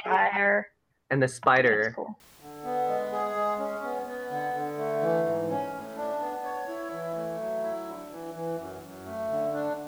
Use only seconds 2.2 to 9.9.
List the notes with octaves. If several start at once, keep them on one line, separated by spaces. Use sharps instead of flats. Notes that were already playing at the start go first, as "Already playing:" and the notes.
D3
B3
G#3
G#4
G#3
C#4
B3
B3
D3
D3
A3
E3
G#2
C#4
A2
D4
B3
C#5
E4
E3
A3
F#3
E4
D3
E3
E3
F#2
F#2
A3
D3
D4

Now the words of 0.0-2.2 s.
fire And the spider cool.